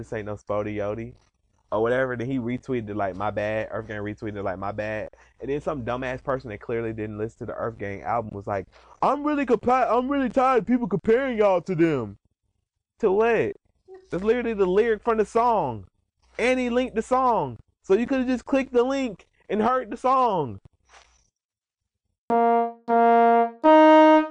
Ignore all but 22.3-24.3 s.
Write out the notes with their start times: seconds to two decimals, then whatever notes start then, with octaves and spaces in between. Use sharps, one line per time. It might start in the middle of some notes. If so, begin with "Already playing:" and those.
Already playing: A#3
22.89 A#3
23.65 D#4